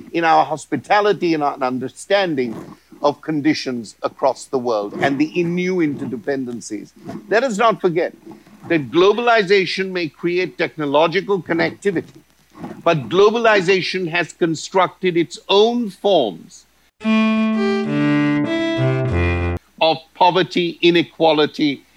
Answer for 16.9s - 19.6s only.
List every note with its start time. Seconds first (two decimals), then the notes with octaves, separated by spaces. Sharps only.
17.03 A3
17.55 G4
17.88 D3
18.48 E4
18.78 C3
19.10 F2